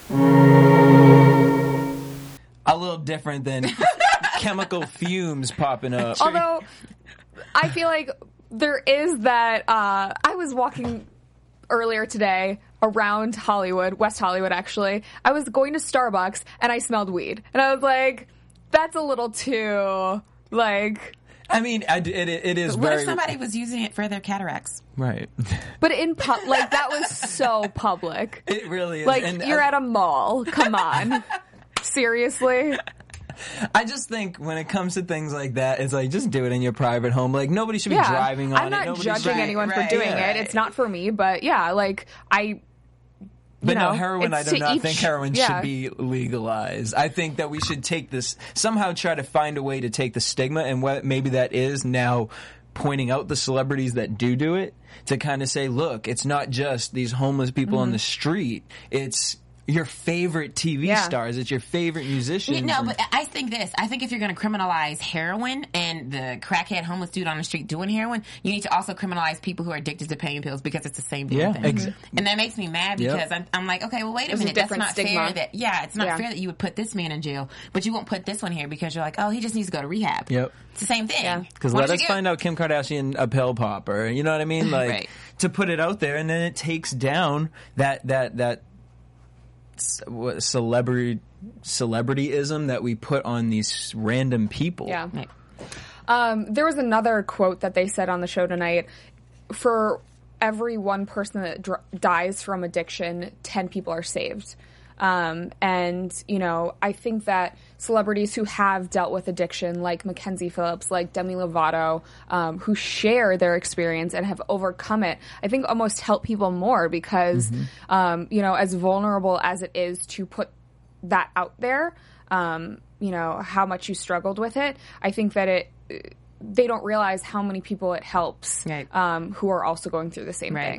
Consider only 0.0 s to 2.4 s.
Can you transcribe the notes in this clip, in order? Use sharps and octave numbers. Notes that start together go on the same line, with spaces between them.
C#3 E3 A#4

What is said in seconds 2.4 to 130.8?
a little different than chemical fumes popping up. Although I feel like there is that. Uh, I was walking earlier today around Hollywood, West Hollywood. Actually, I was going to Starbucks and I smelled weed, and I was like, "That's a little too like." I mean, I d it, it is What very if somebody was using it for their cataracts? right. But in pu- like that was so public. It really is. Like And you're I, at a mall. Come on. Seriously? I just think when it comes to things like that, it's like just do it in your private home. Like nobody should be driving on I'm not Nobody judging should- anyone for doing yeah. it. It's not for me, but yeah, like I But know, no, heroin, I do not each- think heroin yeah. should be legalized. I think that we should take this, somehow try to find a way to take the stigma, and what maybe that is now pointing out the celebrities that do do it to kind of say, look, it's not just these homeless people Mm-hmm. on the street. It's your favorite TV Yeah. stars. It's your favorite musicians. No, and- but I think this. I think if you're going to criminalize heroin and the crackhead homeless dude on the street doing heroin, you need to also criminalize people who are addicted to pain pills because it's the same damn Yeah, thing. ex- and that makes me mad Yep. because I'm, I'm like, okay, well, wait a There's a minute. That's different not stigma. fair. That yeah, it's not Yeah. fair that you would put this man in jail, but you won't put this one here because you're like, oh, he just needs to go to rehab. Yep. It's the same thing. Because Why let us you find out Kim Kardashian a pill popper. You know what I mean? Like Right. to put it out there, and then it takes down that that that c- what, celebrity celebrityism that we put on these random people. Yeah. Right. Um, there was another quote that they said on the show tonight. For every one person that dr- dies from addiction, 10 people are saved. Um, and, you know, I think that celebrities who have dealt with addiction, like Mackenzie Phillips, like Demi Lovato, um, who share their experience and have overcome it, I think almost help people more because, um, you know, as vulnerable as it is to put that out there, um, you know, how much you struggled with it, I think that it, they don't realize how many people it helps Right. um, who are also going through the same Right.